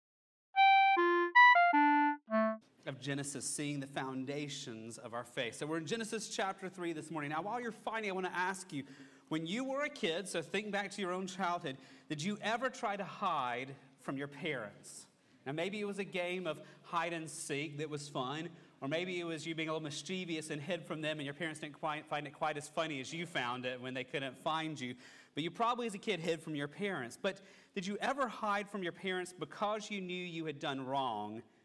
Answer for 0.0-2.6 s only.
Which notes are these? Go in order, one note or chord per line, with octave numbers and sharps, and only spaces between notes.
G5
F4
B5
F5
D4
A3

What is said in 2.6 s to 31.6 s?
of Genesis, seeing the foundations of our faith. So we're in Genesis chapter 3 this morning. Now, while you're finding, I want to ask you when you were a kid, so think back to your own childhood, did you ever try to hide from your parents? Now, maybe it was a game of hide and seek that was fun, or maybe it was you being a little mischievous and hid from them, and your parents didn't quite find it quite as funny as you found it when they couldn't find you. But you probably, as a kid, hid from your parents. But did you ever hide from your parents because you knew you had done wrong